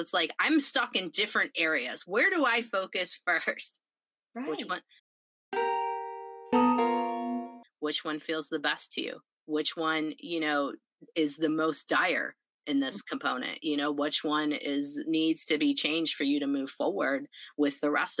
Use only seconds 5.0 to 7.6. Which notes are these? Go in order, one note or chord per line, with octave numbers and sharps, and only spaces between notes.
G4 A#4
B3 A4 A#5 D#6
F4 A#4 C#5